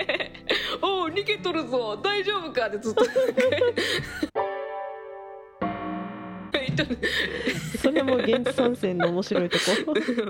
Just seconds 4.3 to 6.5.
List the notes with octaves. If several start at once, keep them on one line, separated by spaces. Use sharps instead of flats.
G4 A4 C#5 D5 G5 B5
B1 G#2 F5 C#6